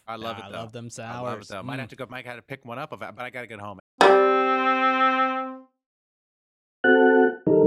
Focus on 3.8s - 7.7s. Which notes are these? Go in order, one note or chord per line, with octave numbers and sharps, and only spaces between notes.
G3 C4
C4 F#4 A4 F#5 A5 F#6
D#3 G3 D#4 A4 A#4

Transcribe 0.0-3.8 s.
I love Nah, it. I Though. love them I love it sours. though. Might Mm. have to go. Might have to pick one up, of but I gotta get home.